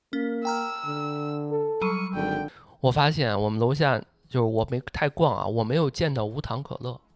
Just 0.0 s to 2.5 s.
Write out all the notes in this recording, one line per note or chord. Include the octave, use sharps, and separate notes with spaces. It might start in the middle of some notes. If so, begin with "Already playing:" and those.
A#3 C#4
G5 A#5 E6 F6
D3
A4
F#3 G3 C#6 D#7
G#1 D3 G5